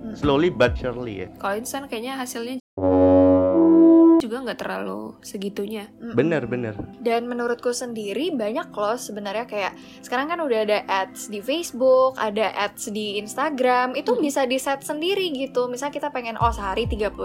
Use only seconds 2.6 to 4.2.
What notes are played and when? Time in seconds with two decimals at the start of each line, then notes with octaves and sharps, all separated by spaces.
2.78 F#2
3.52 E4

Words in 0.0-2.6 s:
Mm. Slowly but surely ya. Kalau instan kayaknya hasilnya